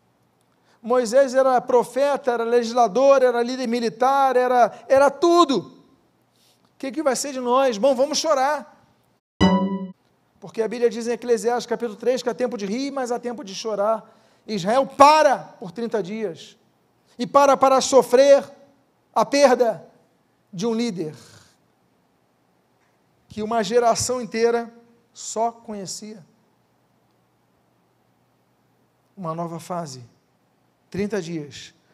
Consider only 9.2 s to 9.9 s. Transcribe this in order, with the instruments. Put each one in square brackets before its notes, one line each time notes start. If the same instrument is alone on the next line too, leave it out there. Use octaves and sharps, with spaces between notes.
[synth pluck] G2 F#3 B5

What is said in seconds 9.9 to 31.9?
Porque a Bíblia diz em Eclesiastes capítulo 3 que há tempo de rir, mas há tempo de chorar. Israel para por 30 dias. E para para sofrer a perda de um líder que uma geração inteira só conhecia. Uma nova fase. 30 dias